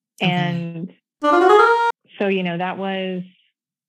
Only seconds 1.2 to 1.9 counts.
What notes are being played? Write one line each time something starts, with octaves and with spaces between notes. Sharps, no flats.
D4
F4
F#4
G#4
A#4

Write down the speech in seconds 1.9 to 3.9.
so, you know, that was